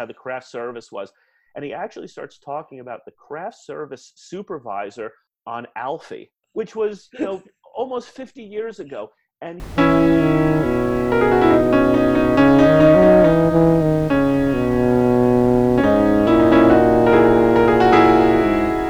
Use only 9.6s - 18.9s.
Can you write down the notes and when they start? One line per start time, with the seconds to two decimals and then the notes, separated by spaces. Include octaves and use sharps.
9.77 E3 C#4 E4
10.21 D#3
10.64 B2
11.12 A#4
11.21 G#4
11.31 F#4
11.41 E4
11.50 D#4
11.73 C#4
11.94 D#4
12.15 D#4
12.37 C#3 C#4
12.59 D#4
12.66 D#3
12.80 D#4
12.95 F#3
13.02 D#4
13.24 E3 D#4
13.52 E3
13.81 D#3
14.10 C#3 C#4
14.53 B2
15.78 C#4
15.83 G#2 D#4
16.27 A#2 E4
16.39 D#4
16.52 C#4 E4
16.70 D#4 F#4
17.06 A#4
17.12 E4 G#4
17.56 A#4
17.68 G#4
17.80 F#4
17.92 E4 G#4
18.43 G#2